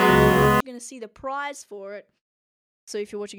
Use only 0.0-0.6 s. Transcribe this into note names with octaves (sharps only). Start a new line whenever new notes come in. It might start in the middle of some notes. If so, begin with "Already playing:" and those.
Already playing: F#3 G#3 B3
C#2
C#2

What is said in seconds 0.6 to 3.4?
you're going to see the prize for it. So if you're watching